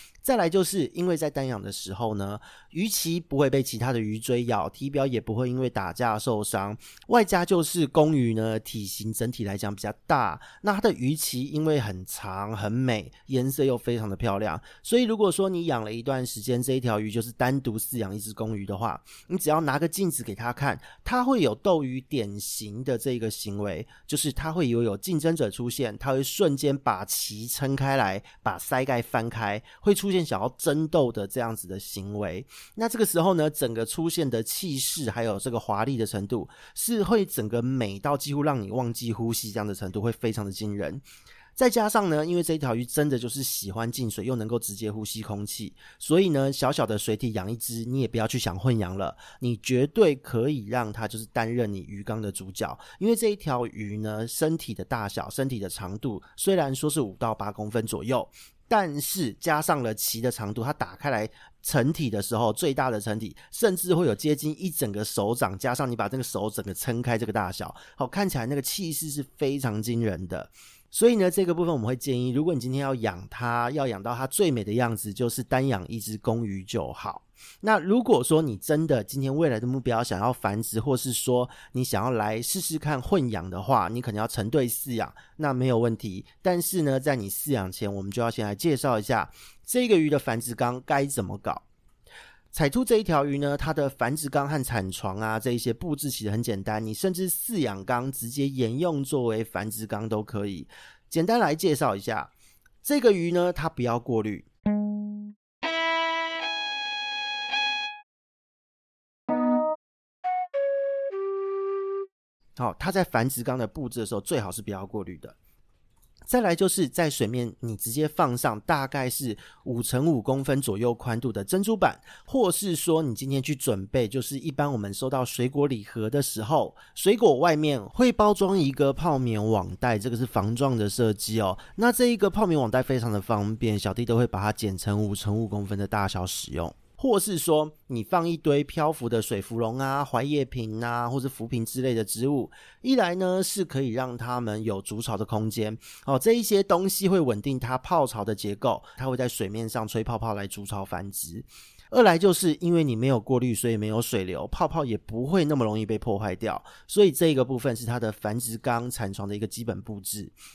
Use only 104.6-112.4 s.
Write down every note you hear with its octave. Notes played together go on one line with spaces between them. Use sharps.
G#3
E4 B5
G#5
G#5
B3 D#4
F#5
C#5
G4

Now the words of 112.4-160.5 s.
好，它在繁殖缸的布置的时候，最好是不要过滤的。再来就是在水面，你直接放上大概是五乘五公分左右宽度的珍珠板，或是说你今天去准备，就是一般我们收到水果礼盒的时候，水果外面会包装一个泡棉网袋，这个是防撞的设计哦。那这一个泡棉网袋非常的方便，小弟都会把它剪成五乘五公分的大小使用。或是说，你放一堆漂浮的水芙蓉啊、槐叶萍啊，或是浮萍之类的植物，一来呢是可以让它们有筑巢的空间哦，这一些东西会稳定它泡巢的结构，它会在水面上吹泡泡来筑巢繁殖。二来就是因为你没有过滤，所以没有水流，泡泡也不会那么容易被破坏掉。所以这个部分是它的繁殖缸产床的一个基本布置。